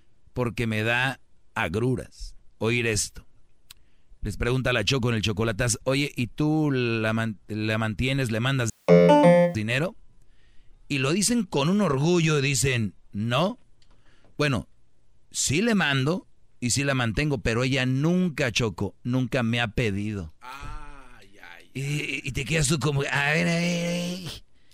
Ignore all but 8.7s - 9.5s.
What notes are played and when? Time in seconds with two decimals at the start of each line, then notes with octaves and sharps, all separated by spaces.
8.89 F2
9.09 D4
9.23 F3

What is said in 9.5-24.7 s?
dinero? Y lo dicen con un orgullo, dicen, no. Bueno, sí le mando y sí la mantengo, pero ella nunca, Choco, nunca me ha pedido. Y, te quedas tú como, a ver, a ver,